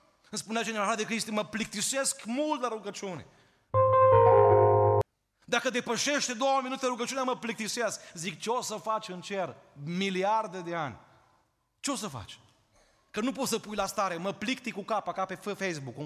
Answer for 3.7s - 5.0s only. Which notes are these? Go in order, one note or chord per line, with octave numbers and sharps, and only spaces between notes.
G#2 C5 C6
C5 C6
G#2 A#4 A#5
F#5
G#4 G#5
F5
G#2 F#4 F#5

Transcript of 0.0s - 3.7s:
Îmi spunea general de Cristi, mă plictisesc mult la rugăciune.